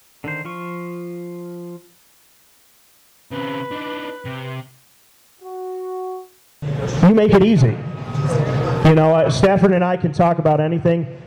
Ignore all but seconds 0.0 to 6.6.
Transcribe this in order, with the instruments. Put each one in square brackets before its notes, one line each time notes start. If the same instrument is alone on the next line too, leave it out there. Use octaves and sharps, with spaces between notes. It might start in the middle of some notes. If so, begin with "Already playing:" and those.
[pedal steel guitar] D3 D#3 C5
F3 F4 C#6
[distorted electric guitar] C#3 C4 [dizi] B4
[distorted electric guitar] D4 D#4
C3
[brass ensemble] F#4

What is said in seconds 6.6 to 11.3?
you make it easy. You know, Stafford and I can talk about anything.